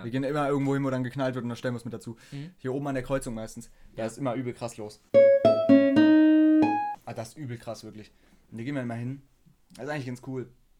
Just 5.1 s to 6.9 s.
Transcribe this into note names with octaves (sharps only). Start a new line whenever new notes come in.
C#5
E5
C#4
D#4
G#5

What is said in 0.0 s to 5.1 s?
Wir gehen immer irgendwo hin, wo dann geknallt wird und dann stellen wir uns mit dazu. Mhm. Hier oben an der Kreuzung meistens. Da Ja. ist immer übel krass los.